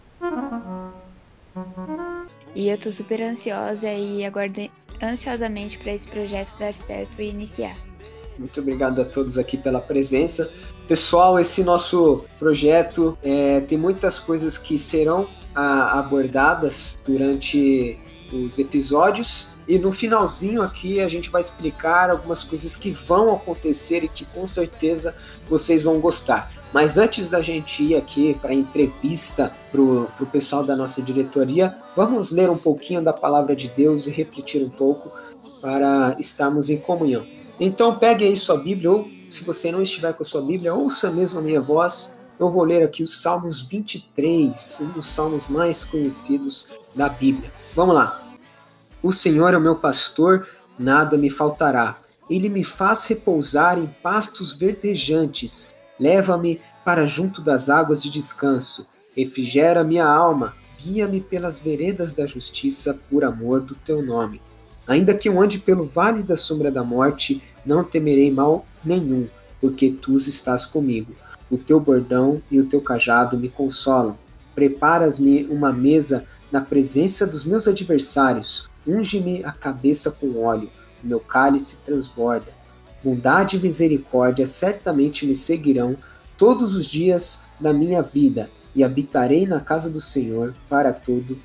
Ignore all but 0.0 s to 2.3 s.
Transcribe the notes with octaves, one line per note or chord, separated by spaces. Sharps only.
F4
D#4
B3
C#4
A#3
F#3
F#3
F#3
D#4
F4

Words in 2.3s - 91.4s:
E eu tô super ansiosa e aguardo ansiosamente para esse projeto dar certo e iniciar. Muito obrigado a todos aqui pela presença. Pessoal, esse nosso projeto é, tem muitas coisas que serão a, abordadas durante os episódios e no finalzinho aqui a gente vai explicar algumas coisas que vão acontecer e que com certeza vocês vão gostar. Mas antes da gente ir aqui para a entrevista para o pessoal da nossa diretoria, vamos ler um pouquinho da palavra de Deus e refletir um pouco para estarmos em comunhão. Então pegue aí sua Bíblia, ou se você não estiver com a sua Bíblia, ouça mesmo a minha voz. Eu vou ler aqui os Salmos 23, um dos salmos mais conhecidos da Bíblia. Vamos lá. O Senhor é o meu pastor, nada me faltará. Ele me faz repousar em pastos verdejantes Leva-me para junto das águas de descanso, refrigera minha alma, guia-me pelas veredas da justiça por amor do teu nome. Ainda que eu ande pelo vale da sombra da morte, não temerei mal nenhum, porque tu estás comigo. O teu bordão e o teu cajado me consolam. Preparas-me uma mesa na presença dos meus adversários. Unge-me a cabeça com óleo, o meu cálice transborda. Bondade e misericórdia certamente me seguirão todos os dias da minha vida, e habitarei na casa do Senhor para todo